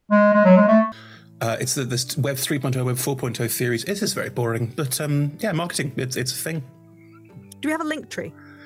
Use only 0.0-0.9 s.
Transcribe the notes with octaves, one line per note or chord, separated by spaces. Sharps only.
G#3
G#3
F#3
G#3
A3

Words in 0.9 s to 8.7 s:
uh, it's the, this Web 3.0, Web 4.0 theories. It is very boring, but um, yeah, marketing. It's it's a thing. Do we have a link tree?